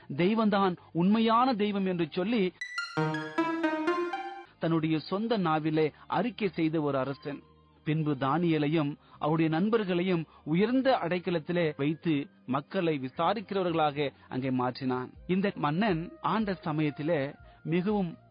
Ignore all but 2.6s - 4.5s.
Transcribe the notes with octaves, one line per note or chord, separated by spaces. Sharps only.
B6
F6
D#3
G#6
E4
D#4
F4
G5